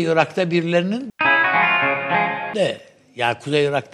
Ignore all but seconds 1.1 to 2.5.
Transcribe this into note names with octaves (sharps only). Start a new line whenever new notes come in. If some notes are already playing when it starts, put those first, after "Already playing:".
D#4
C#3 E4
F#4
F3 G#3
F4
C#3
F3 G#3